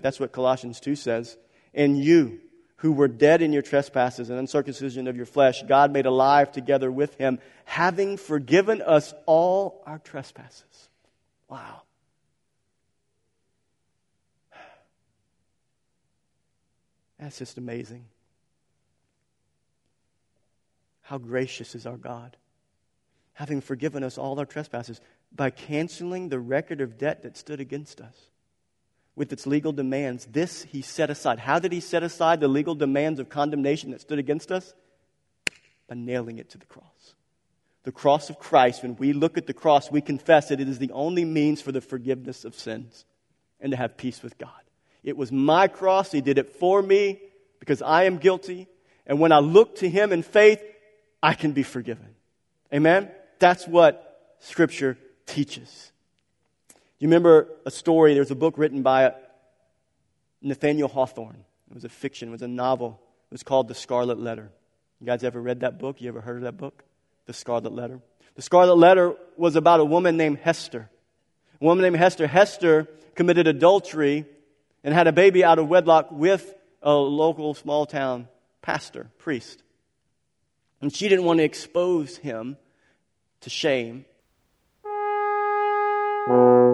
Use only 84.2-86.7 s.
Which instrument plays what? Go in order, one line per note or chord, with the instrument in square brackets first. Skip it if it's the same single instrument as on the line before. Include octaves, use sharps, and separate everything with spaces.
[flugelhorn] G#4
[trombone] B2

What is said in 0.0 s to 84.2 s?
that's what Colossians 2 says. And you, who were dead in your trespasses and uncircumcision of your flesh, God made alive together with him, having forgiven us all our trespasses. Wow. That's just amazing. How gracious is our God, having forgiven us all our trespasses by canceling the record of debt that stood against us with its legal demands. This he set aside. How did he set aside the legal demands of condemnation that stood against us? By nailing it to the cross. The cross of Christ, when we look at the cross, we confess that it is the only means for the forgiveness of sins and to have peace with God. It was my cross. He did it for me because I am guilty. And when I look to Him in faith, I can be forgiven. Amen? That's what Scripture teaches. You remember a story? There's a book written by Nathaniel Hawthorne. It was a fiction, it was a novel. It was called The Scarlet Letter. You guys ever read that book? You ever heard of that book? The Scarlet Letter. The Scarlet Letter was about a woman named Hester. A woman named Hester. Hester committed adultery and had a baby out of wedlock with a local small town pastor, priest. And she didn't want to expose him to shame.